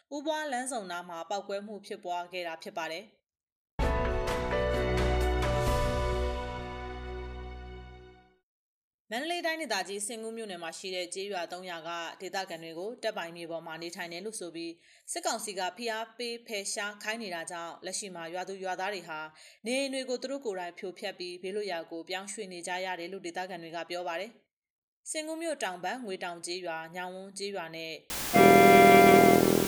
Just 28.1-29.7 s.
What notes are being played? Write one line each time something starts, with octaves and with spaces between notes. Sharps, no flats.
E1 G3 F5